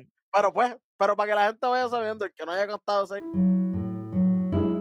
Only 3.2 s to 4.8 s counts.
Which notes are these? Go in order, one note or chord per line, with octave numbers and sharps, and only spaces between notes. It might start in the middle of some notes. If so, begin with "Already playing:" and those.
Already playing: E4
F#3
A2
F#3
G#3 E4